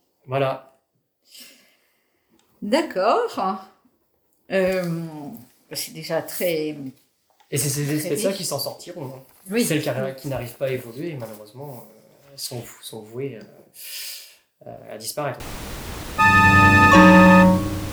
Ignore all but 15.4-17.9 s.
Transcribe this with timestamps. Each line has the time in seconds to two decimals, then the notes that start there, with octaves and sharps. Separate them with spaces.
16.19 F1 G2 A5 D#6
16.92 F#3 D#4 C#5 C#6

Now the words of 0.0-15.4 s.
Voilà. D'accord. Euh, c'est déjà très. Et c'est ces espèces-là qui s'en sortiront. Hein. Oui. Celles qui, n'arrivent pas à évoluer, malheureusement, euh, sont, sont vouées. Euh, à disparaître.